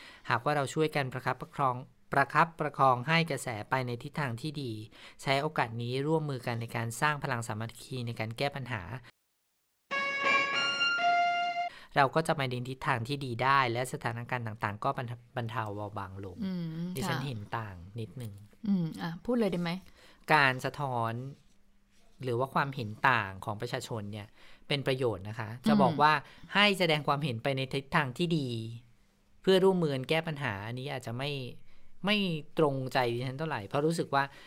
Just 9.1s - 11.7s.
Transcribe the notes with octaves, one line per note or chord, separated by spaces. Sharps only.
C#5
C#5 D7
F6
F5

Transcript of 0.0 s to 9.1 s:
หากว่าเราช่วยกันประคับประคองประคับประคองให้กระแสไปในทิศทางที่ดีใช้โอกาสนี้ร่วมมือกันในการสร้างพลังสามัคคีในการแก้ปัญหา